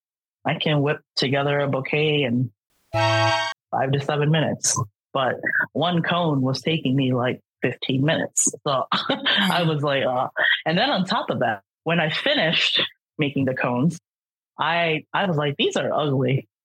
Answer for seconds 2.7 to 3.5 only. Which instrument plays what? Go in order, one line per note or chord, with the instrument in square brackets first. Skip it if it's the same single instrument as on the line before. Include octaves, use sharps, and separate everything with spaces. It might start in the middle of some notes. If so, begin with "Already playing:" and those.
[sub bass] A2 [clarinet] E5 [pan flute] G#5 [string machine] A#5 C#6 G6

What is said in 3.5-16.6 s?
five to seven minutes, but one cone was taking me like 15 minutes. So I was like, uh, and then on top of that, when I finished making the cones, I, I was like, these are ugly.